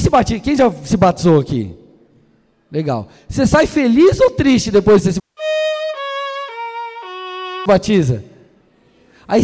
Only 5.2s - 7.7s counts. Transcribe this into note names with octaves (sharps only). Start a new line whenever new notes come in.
D#5
C#5
A#4
F#4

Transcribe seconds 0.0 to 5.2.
se batiza, quem já se batizou aqui? Legal. Você sai feliz ou triste depois que você se